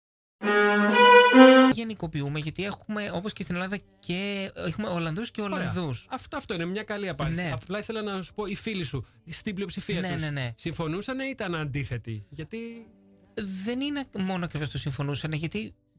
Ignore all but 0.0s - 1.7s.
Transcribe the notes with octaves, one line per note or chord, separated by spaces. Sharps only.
G#3
B4
C4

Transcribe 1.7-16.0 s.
γενικοποιούμε, γιατί έχουμε, όπως και στην Ελλάδα, και έχουμε Ολλανδούς και Ωραία. Ολλανδούς. Αυτό, αυτό είναι μια καλή απάντηση. Ναι. Απλά ήθελα να σου πω, οι φίλοι σου, στην πλειοψηφία Ναι, τους, ναι, ναι. συμφωνούσαν ή ήταν αντίθετοι; Γιατί. Δεν είναι μόνο ακριβώς το συμφωνούσαν, γιατί